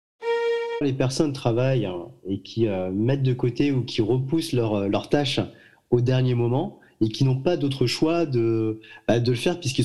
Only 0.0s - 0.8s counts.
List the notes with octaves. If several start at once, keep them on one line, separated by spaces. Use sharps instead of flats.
A#4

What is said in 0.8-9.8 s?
les personnes travaillent hein, et qui euh, mettent de côté ou qui repoussent leurs leurs tâches au dernier moment et qui n'ont pas d'autre choix de, bah, de le faire puisqu'ils